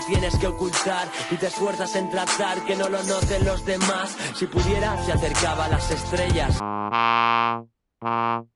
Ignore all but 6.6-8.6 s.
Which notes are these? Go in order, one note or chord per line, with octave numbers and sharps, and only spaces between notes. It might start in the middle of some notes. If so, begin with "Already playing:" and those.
Already playing: G#2
A#2
A#2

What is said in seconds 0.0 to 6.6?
tienes que ocultar y te esfuerzas en tratar que no lo noten los demás. Si pudiera se acercaba a las estrellas